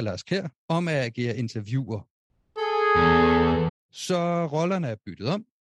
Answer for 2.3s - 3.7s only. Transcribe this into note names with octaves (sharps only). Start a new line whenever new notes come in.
G#4 A4
E2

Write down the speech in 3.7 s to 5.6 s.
Så rollerne er byttet om,